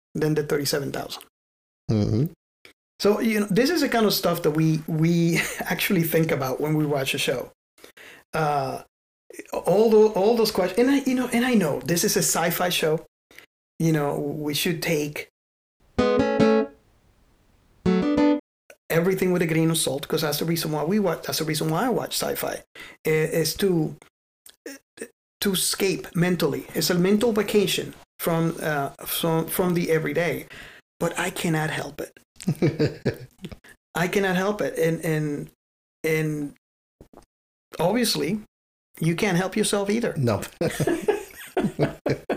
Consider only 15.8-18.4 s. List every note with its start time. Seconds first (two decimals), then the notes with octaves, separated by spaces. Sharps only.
15.99 G#3 B3
16.19 A3 C#4
16.40 A3 C#4
17.86 F#3 A3
18.02 B3 D4
18.17 B3 D4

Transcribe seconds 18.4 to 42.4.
everything with a grain of salt because that's the reason why we watch. That's the reason why I watch sci-fi is to to escape mentally. It's a mental vacation from uh, from from the everyday. But I cannot help it. I cannot help it, and and and obviously, you can't help yourself either. No.